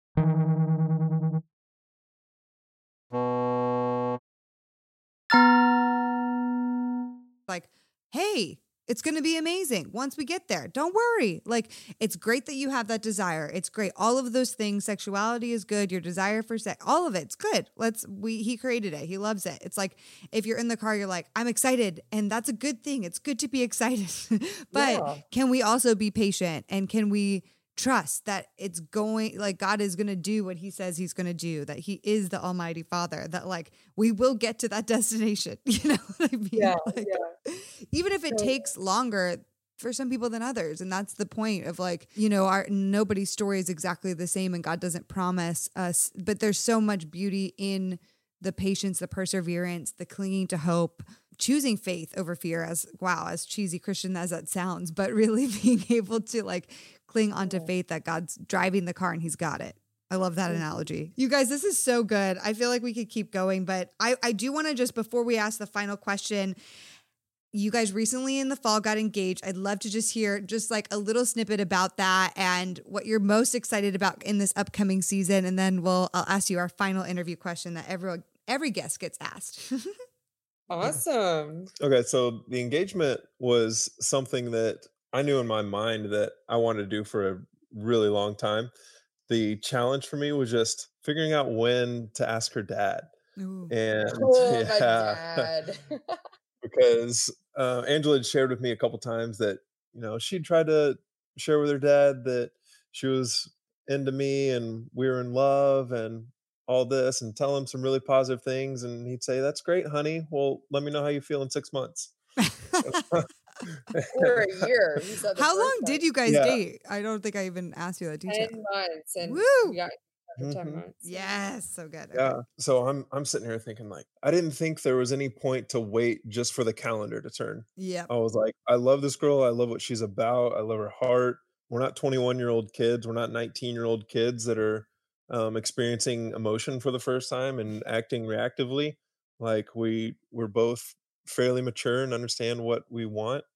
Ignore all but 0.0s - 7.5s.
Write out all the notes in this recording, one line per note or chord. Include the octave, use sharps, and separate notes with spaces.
D#3 E3
B2
B3 A#5 F6 A6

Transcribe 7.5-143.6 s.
like, hey, it's going to be amazing once we get there. Don't worry. Like, it's great that you have that desire. It's great. All of those things, sexuality is good. Your desire for sex, all of it's good. Let's, we, he created it. He loves it. It's like if you're in the car, you're like, I'm excited. And that's a good thing. It's good to be excited. but yeah. can we also be patient? And can we, trust that it's going like God is going to do what he says he's going to do that he is the almighty father that like we will get to that destination you know what I mean yeah, like, yeah. even if it takes longer for some people than others and that's the point of like you know our nobody's story is exactly the same and God doesn't promise us but there's so much beauty in the patience the perseverance the clinging to hope choosing faith over fear as wow as cheesy christian as that sounds but really being able to like cling onto faith that god's driving the car and he's got it i love that analogy you guys this is so good i feel like we could keep going but i i do want to just before we ask the final question you guys recently in the fall got engaged. I'd love to just hear just like a little snippet about that and what you're most excited about in this upcoming season. And then we'll I'll ask you our final interview question that every every guest gets asked. Awesome. Okay, so the engagement was something that I knew in my mind that I wanted to do for a really long time. The challenge for me was just figuring out when to ask her dad. Ooh. And oh, yeah, because uh, Angela had shared with me a couple times that you know she'd tried to share with her dad that she was into me and we were in love and all this and tell him some really positive things and he'd say that's great honey well let me know how you feel in six months for a year how long time. did you guys yeah. date i don't think i even asked you that detail 10 months and Woo! we got mm-hmm. 10 months yes so good okay. yeah so i'm i'm sitting here thinking like i didn't think there was any point to wait just for the calendar to turn yeah i was like i love this girl i love what she's about i love her heart we're not 21 year old kids we're not 19 year old kids that are um, experiencing emotion for the first time and acting reactively like we we're both fairly mature and understand what we want